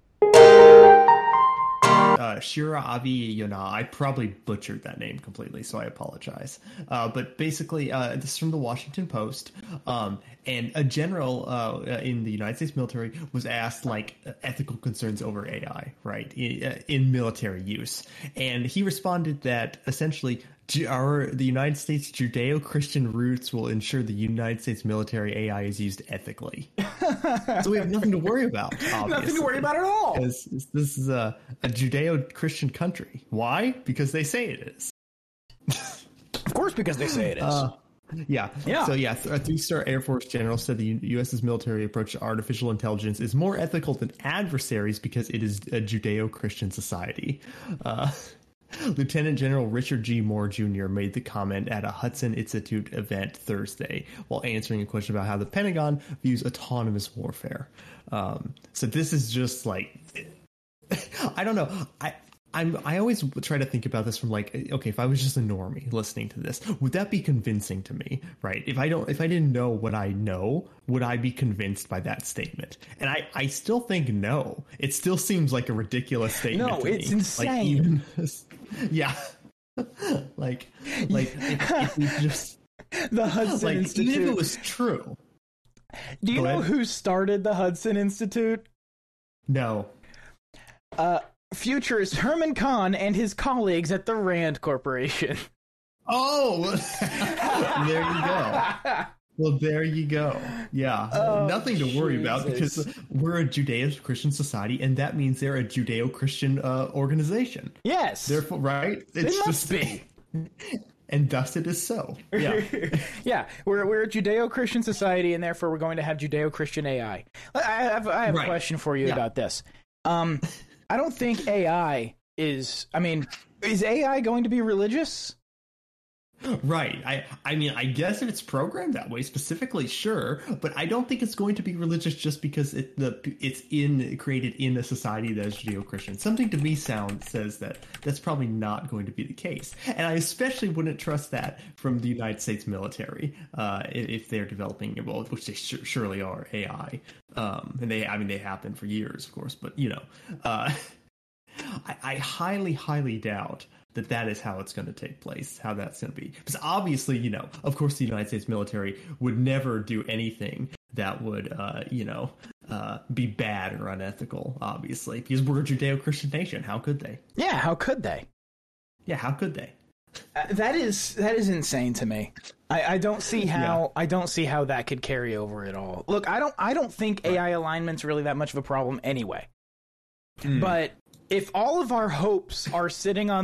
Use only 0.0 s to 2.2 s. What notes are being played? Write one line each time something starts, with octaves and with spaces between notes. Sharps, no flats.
G#4
G#3 D#4 G4 A#4
A#4
G5
A#5
C6
D#3 G3 A#3 C6